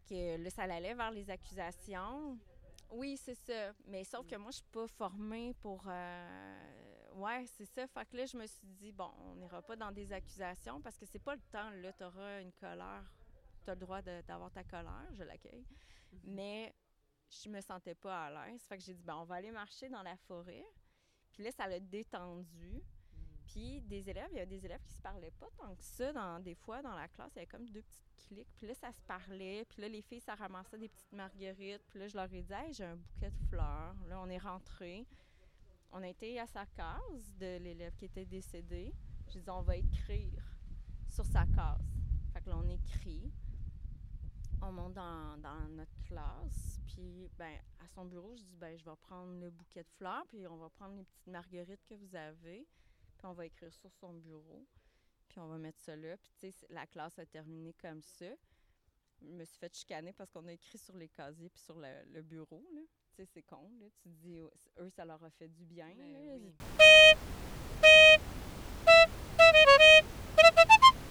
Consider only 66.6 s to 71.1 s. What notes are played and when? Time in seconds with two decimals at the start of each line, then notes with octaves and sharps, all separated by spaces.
66.79 D#5
67.83 D#5
68.87 E5
69.39 E5
69.53 D#5
69.66 C#5
69.79 D#5
70.38 D#5
70.43 E5
70.57 E5
70.70 A5
70.82 C6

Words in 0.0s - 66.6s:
que là, ça allait vers les accusations. Oui, c'est ça. Mais sauf que moi, je suis pas formée pour... euh, Ouais, c'est ça. Fait que là, je me suis dit, bon, on n'ira pas dans des accusations parce que c'est pas le temps. Là, tu auras une colère. Tu as le droit d'avoir ta colère, je l'accueille. Mais je me sentais pas à l'aise. Fait que j'ai dit, ben, on va aller marcher dans la forêt. Puis là, ça l'a détendu. Puis des élèves, il y a des élèves qui se parlaient pas tant que ça. Dans, des fois, dans la classe, il y avait comme deux petites cliques. Puis là, ça se parlait. Puis là, les filles, ça ramassait des petites marguerites. Puis là, je leur ai dit, hey, j'ai un bouquet de fleurs. Là, on est rentrés. On a été à sa case de l'élève qui était décédé. J'ai dit, on va écrire sur sa case. Fait que là, on écrit. On monte dans, dans notre classe. Puis, ben, à son bureau, je dis, ben, je vais prendre le bouquet de fleurs. Puis, on va prendre les petites marguerites que vous avez. Puis, on va écrire sur son bureau. Puis, on va mettre ça là. Puis, tu sais, la classe a terminé comme ça. Je me suis fait chicaner parce qu'on a écrit sur les casiers puis sur le, le bureau, là. Tu sais, c'est con, là. Tu te dis, oh, eux, ça leur a fait du bien, là. oui.